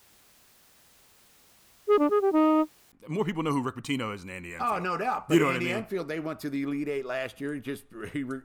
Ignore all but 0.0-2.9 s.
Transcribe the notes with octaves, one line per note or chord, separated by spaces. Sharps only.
G#4
D4
G#4
G4
D#4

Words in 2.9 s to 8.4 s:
More people know who Rick Pitino is than Andy Enfield. Oh, no doubt. But You know what I mean? Enfield, they went to the Elite Eight last year. Just he,